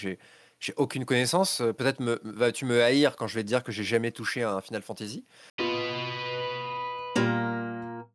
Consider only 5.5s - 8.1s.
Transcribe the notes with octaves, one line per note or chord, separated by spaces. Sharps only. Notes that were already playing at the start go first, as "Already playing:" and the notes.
F4 B4 D#5
A#2 G3 A#3 F4 A#5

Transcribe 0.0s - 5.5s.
j'ai, j'ai aucune connaissance. Peut-être me, vas-tu me haïr quand je vais te dire que j'ai jamais touché à un Final Fantasy?